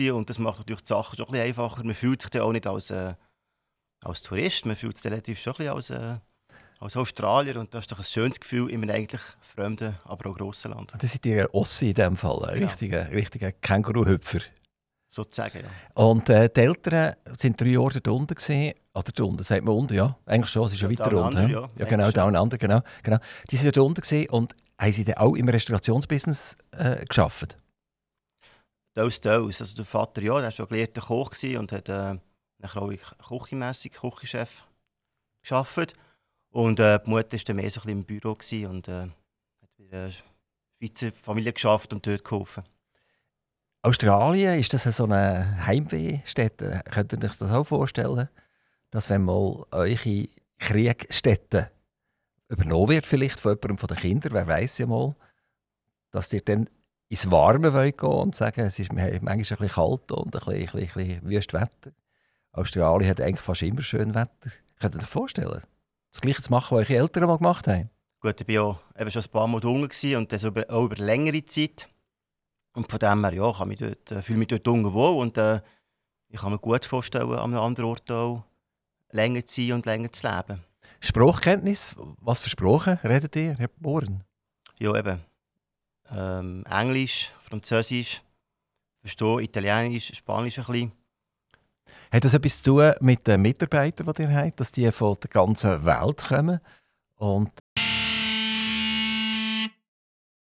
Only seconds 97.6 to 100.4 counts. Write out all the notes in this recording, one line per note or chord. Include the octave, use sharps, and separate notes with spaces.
A3 F5